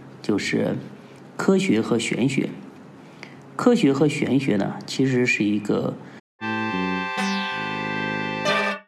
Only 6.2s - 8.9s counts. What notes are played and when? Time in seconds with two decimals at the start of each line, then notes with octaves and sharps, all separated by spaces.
6.41 A2 G4 C5 A5
6.72 F#2
7.18 G3 B3
7.52 G#1
8.45 G3 D5